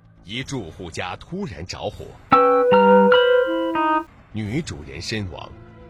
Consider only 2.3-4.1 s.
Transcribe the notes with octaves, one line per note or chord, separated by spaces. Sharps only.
C#4 B4 G5 E6
G3 A#5 F6
C5 B5 F6
E4
D#4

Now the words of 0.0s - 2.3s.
一住户家突然着火，